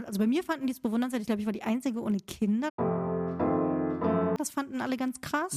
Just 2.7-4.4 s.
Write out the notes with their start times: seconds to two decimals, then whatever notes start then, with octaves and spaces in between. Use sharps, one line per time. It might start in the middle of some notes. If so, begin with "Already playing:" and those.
2.78 F2 C3 F3 A3
3.39 F2 D#3 A3 C4 F4
4.01 F#2 F3 A3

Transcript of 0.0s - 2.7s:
Also bei mir fanden die es bewundernswert. Ich glaube, ich war die einzige ohne Kinder.